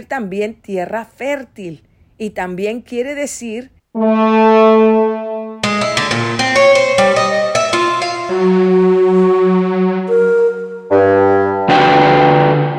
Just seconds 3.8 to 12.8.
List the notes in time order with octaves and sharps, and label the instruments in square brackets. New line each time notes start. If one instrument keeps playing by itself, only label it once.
[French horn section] A3
[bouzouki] G#3
E4
D3
A#2
C4
C#5
C5
G3
D#5
E5
F4
F5
[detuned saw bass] F#3 [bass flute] F#4
[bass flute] A#4
[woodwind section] G2
[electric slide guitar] D3 D4 F#4 B4 E5 G5